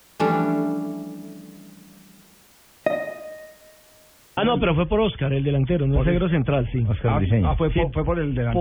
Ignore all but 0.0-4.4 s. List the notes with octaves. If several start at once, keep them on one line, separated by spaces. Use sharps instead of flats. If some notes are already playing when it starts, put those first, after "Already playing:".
E3 F3 G3 A3 C#4 D4
D#5